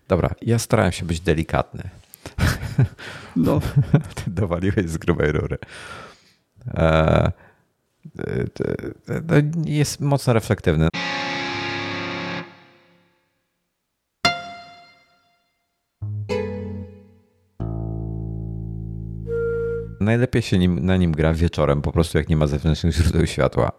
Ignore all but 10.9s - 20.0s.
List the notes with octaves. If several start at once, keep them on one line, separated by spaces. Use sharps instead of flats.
F3 C#4
F5
G#2
F#2 G3 A#3 G#4 A4 B4
A1
A#4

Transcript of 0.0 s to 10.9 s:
Dobra, ja starałem się być delikatny. No. Dowaliłeś z grubej rury. E, jest mocno reflektywny.